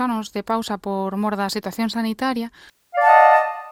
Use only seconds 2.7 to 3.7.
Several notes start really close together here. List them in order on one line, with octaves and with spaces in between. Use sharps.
F5 D5 A5 F#5 D#5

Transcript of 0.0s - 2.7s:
anos de pausa por mor da situación sanitaria,